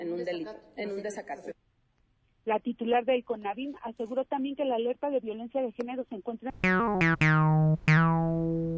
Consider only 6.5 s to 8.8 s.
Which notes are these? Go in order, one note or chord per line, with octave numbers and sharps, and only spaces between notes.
F#3
A#3
G#3
F#3
E3
D#3
D#3
E3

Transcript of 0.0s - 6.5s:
En un delito, en un desacato. La titular del CONAVIM aseguró también que la alerta de violencia de género se encuentra